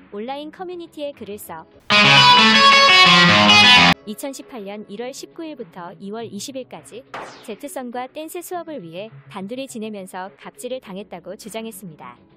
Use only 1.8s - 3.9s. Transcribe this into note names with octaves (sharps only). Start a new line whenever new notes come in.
G#3
C#3
B4
A3
C#5
C#5
F#4
F3
G#2
G#4
B3
F2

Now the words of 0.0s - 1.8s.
온라인 커뮤니티에 글을 써